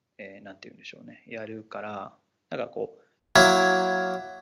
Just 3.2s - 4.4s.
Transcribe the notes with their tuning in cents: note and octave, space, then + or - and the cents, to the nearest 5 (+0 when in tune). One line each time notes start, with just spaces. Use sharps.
F#3 +0 A#3 +0 E4 +15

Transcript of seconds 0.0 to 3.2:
えー、なんて言うんでしょうね、やるから、なんかこう、